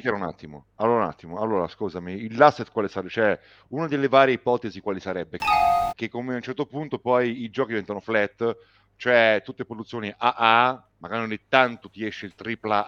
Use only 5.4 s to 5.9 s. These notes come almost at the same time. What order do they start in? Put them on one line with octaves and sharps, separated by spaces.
A5 G#5 D#6 F#5 F5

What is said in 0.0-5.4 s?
chiaro un attimo. Allora, un attimo. Allora, scusami, l'asset quale sarebbe? Cioè, una delle varie ipotesi quali sarebbe?